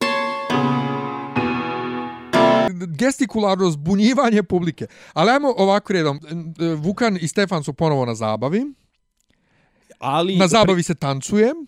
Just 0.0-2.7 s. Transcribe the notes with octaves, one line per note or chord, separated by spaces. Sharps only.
C#5 A5 C6
A#2 C#3 B3
E2 B2 D#7
C3 G3 A#3 F4 A4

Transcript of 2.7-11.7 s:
gestikularno zbunjivanje publike. Ali ajmo ovako redom. Vukan i Stefan su ponovo na zabavi. Ali, Na zabavi se tancuje.